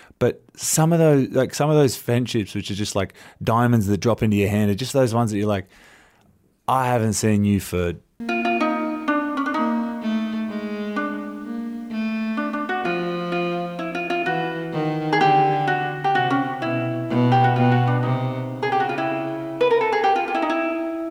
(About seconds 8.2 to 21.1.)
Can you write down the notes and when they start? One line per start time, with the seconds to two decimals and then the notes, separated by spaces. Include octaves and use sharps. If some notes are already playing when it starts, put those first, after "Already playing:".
Already playing: A#3
8.29 F4
8.45 F4
8.61 D#4
9.08 D4
9.37 C#4
9.46 D4
9.54 A#3 D#4
10.02 A3
10.49 G#3
10.96 D4
11.43 A#3
11.90 A3
12.37 D4
12.53 D4
12.69 F#4
12.85 F3 F4
13.32 F4
13.79 E4
13.95 F4
14.10 F4
14.25 E3 F#4
14.73 D#3
15.13 G#4
15.20 D3 G4
15.67 F#4
16.04 G4
16.15 C3 F#4
16.30 C#4
16.62 B2 E4
17.09 B2
17.32 G4
17.44 F#4
17.56 B2 F4
17.72 F#4
17.87 D4
18.03 C3 D#4
18.51 C#3
18.63 G#4
18.72 G4
18.80 F#4
18.89 F4
18.98 E4
19.61 B4
19.71 A#4
19.81 A4
19.92 G#4
20.04 G4
20.16 F4
20.28 F4
20.34 E4
20.42 D#4
20.50 E4